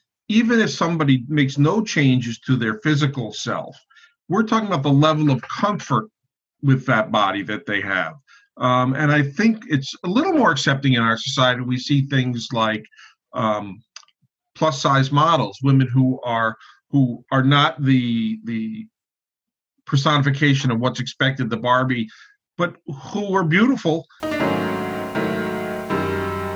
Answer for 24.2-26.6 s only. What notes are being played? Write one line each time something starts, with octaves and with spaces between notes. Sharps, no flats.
D#4
D4
G#2 D#3 F#3 A3 C#4
G#2 D#3 F#3 A3
F#2 D#3 G3